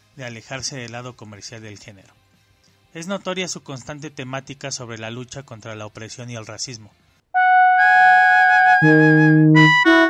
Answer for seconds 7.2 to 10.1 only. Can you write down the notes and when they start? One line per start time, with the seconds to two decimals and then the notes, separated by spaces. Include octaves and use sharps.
7.34 F#5
7.79 G#5
8.82 D#3
9.56 B5
9.85 E4 F#4